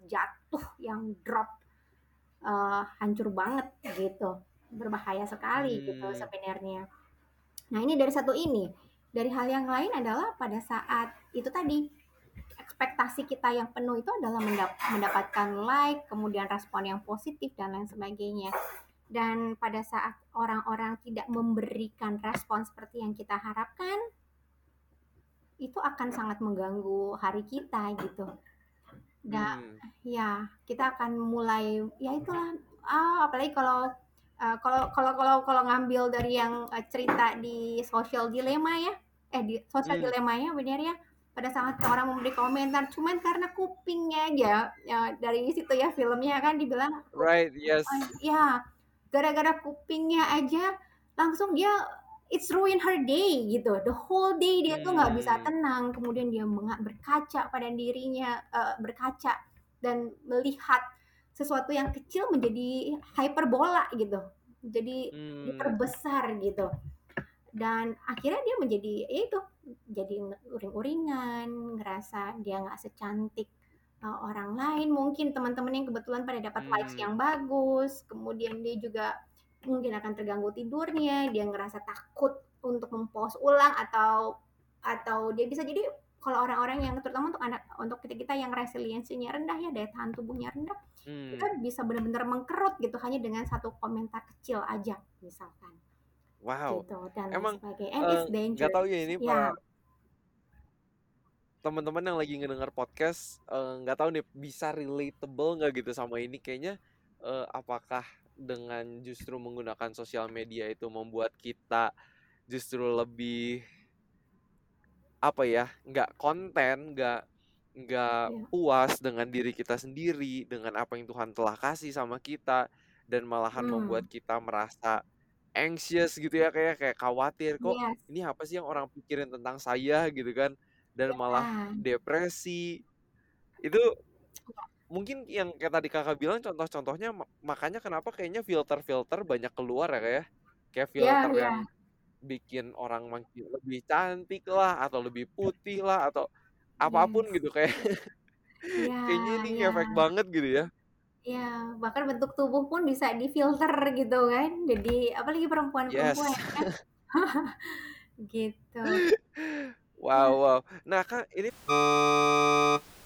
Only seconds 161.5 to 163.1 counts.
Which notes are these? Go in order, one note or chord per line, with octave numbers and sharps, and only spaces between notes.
D3 D6 D#6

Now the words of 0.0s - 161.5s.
jatuh yang drop uh, hancur banget gitu. Berbahaya sekali hmm. gitu sebenarnya. Nah ini dari satu ini. Dari hal yang lain adalah pada saat itu tadi ekspektasi kita yang penuh itu adalah mendapatkan like kemudian respon yang positif dan lain sebagainya. Dan pada saat orang-orang tidak memberikan respon seperti yang kita harapkan itu akan sangat mengganggu hari kita gitu Nggak, hmm. ya kita akan mulai ya itulah ah apalagi kalau uh, kalau kalau kalau kalau ngambil dari yang uh, cerita di social dilema ya eh di social hmm. dilemanya benar ya pada saat orang memberi komentar cuman karena kupingnya aja ya dari situ ya filmnya kan dibilang right yes ya gara-gara kupingnya aja langsung dia it's ruin her day gitu. The whole day dia tuh nggak bisa Hmm. tenang. Kemudian dia berkaca pada dirinya, eh, berkaca dan melihat sesuatu yang kecil menjadi hyperbola gitu. Jadi Hmm. diperbesar gitu. Dan akhirnya dia menjadi ya itu jadi uring-uringan, ngerasa dia nggak secantik uh, orang lain. Mungkin teman-teman yang kebetulan pada dapat likes Hmm. yang bagus, kemudian dia juga mungkin akan terganggu tidurnya, dia ngerasa takut untuk mempost ulang atau atau dia bisa. Jadi kalau orang-orang yang terutama untuk anak untuk kita kita yang resiliensinya rendah ya daya tahan tubuhnya rendah Hmm. kita bisa benar-benar mengkerut gitu hanya dengan satu komentar kecil aja misalkan. Wow. gitu dan Emang, and Eh, it's dangerous. nggak tahu ya ini ya. Para teman-teman yang lagi ngedengar podcast eh, nggak tahu nih bisa relatable nggak gitu sama ini? Kayaknya eh, apakah dengan justru menggunakan sosial media itu membuat kita justru lebih apa ya nggak konten nggak nggak ya puas dengan diri kita sendiri dengan apa yang Tuhan telah kasih sama kita dan malahan membuat hmm kita merasa anxious gitu ya kayak kayak khawatir kok yes ini apa sih yang orang pikirin tentang saya? gitu kan dan malah ah depresi. Itu mungkin yang kayak tadi kakak bilang contoh-contohnya ma- makanya kenapa kayaknya filter-filter banyak keluar ya kayak kayak ya filter ya yang bikin orang makin lebih cantik lah atau lebih putih lah atau apa pun yes gitu kayak ya. Kayaknya ini ya ngefek banget gitu ya. Ya bahkan bentuk tubuh pun bisa difilter gitu kan jadi apalagi perempuan-perempuan yes. kan? Gitu. Wow wow. Nah kak ini